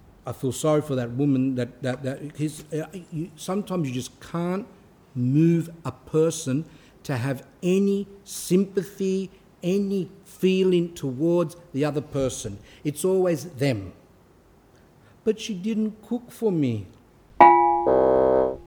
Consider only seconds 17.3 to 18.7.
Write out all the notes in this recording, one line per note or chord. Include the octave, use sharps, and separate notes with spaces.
F4 F5 G#5
C2